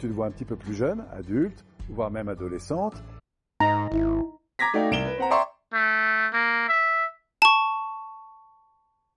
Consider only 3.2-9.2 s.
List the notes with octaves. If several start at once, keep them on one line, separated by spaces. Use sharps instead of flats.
G#2 D#4 A#5
G#1 E4
A#5 D6 G#6 A#6 B6
A3 D#4 F#4 D5 F5 G5
C2 D7 E7 G7
B4
C4 F#5 A#5
D5 E5 G5 A#5 C6 C#6
A3
A#3
E5
A5 C#6